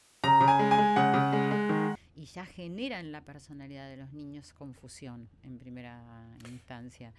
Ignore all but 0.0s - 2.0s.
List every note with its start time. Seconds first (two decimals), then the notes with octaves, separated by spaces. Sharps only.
0.24 C#3 A#5
0.41 C#3
0.48 G#5
0.59 G#3
0.71 G#5
0.78 G#3
0.96 C#3 F#5
1.14 C#3
1.33 G#3
1.51 G#3
1.69 D#3